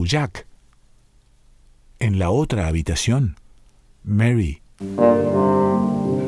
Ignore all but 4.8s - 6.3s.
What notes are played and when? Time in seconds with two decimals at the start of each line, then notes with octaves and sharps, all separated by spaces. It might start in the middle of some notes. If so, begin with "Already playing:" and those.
Already playing: G2
4.97 A#2 D3 G3 A#3
5.33 G2 C3
5.69 D3 G3 A#3
6.05 C3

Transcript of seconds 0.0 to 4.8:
Jack? En la otra habitación, Mary